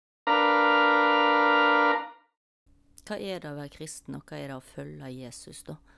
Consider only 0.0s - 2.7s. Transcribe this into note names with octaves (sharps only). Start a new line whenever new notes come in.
D4 A#4 B4 F5 A#5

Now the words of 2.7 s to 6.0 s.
hva er det å være kristen, og hva er det å følge Jesus, da?